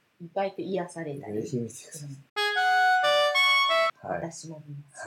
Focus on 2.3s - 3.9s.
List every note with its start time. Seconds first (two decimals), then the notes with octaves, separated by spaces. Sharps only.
2.37 G#4
2.57 F#5
3.03 D5
3.35 C#6
3.70 E5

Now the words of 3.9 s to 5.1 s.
はい。私も見ます。